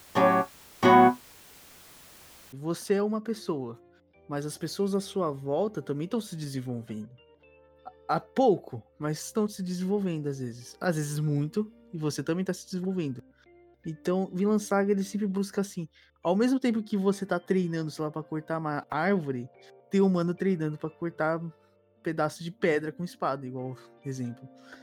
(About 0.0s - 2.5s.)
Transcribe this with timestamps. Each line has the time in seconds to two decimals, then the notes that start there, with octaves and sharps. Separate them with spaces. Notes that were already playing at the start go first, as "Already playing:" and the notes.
0.15 A2 F#3 C#4 G4
0.83 A2 F#3 B3 F#4